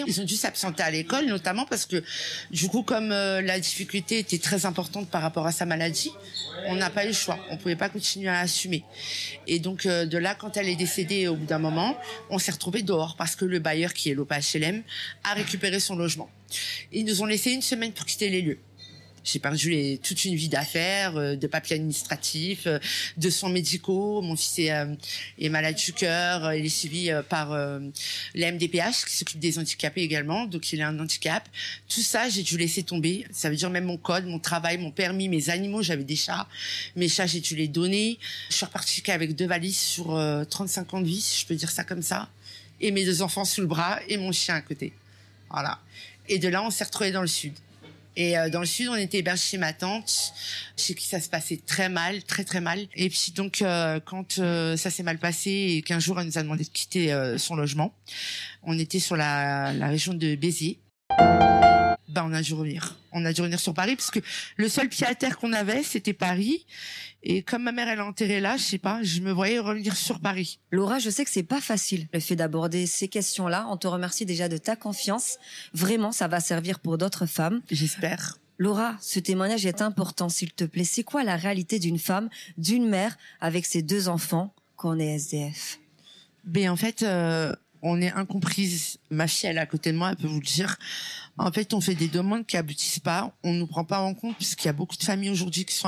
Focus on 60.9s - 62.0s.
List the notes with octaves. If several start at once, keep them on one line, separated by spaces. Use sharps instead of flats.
G5
F2 E3 A3 F5
G5
F5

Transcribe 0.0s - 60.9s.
Ils ont dû s'absenter à l'école, notamment parce que, du coup, comme euh, la difficulté était très importante par rapport à sa maladie, on n'a pas eu le choix. On pouvait pas continuer à assumer. Et donc, euh, de là, quand elle est décédée, au bout d'un moment, on s'est retrouvé dehors parce que le bailleur, qui est l'OPA HLM, a récupéré son logement. Ils nous ont laissé une semaine pour quitter les lieux. J'ai perdu toute une vie d'affaires, euh, de papiers administratifs, euh, de soins médicaux. Mon fils est, euh, est malade du cœur. Il est suivi par la MDPH qui s'occupe des handicapés également. Donc il a un handicap. Tout ça, j'ai dû laisser tomber. Ça veut dire même mon code, mon travail, mon permis, mes animaux. J'avais des chats. Mes chats, j'ai dû les donner. Je suis repartie avec deux valises sur 35 ans de vie, si je peux dire ça comme ça. Et mes deux enfants sous le bras et mon chien à côté. Voilà. Et de là, on s'est retrouvés dans le sud. Et euh, dans le sud, on était hébergé chez ma tante, chez qui ça se passait très mal, très très mal. Et puis donc, euh, quand euh, ça s'est mal passé et qu'un jour elle nous a demandé de quitter son logement, on était sur la, la région de Béziers.